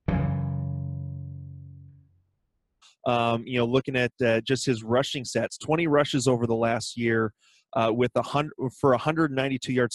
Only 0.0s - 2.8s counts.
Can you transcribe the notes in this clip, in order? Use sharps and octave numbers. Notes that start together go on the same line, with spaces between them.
F#2 C#3 E3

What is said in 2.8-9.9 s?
Um, you know, looking at uh, just his rushing stats, 20 rushes over the last year, uh, with a hundred for 192 yards.